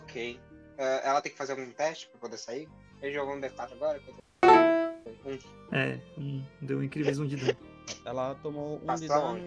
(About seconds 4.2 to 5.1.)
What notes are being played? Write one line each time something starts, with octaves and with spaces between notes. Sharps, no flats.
F#4
A4
E4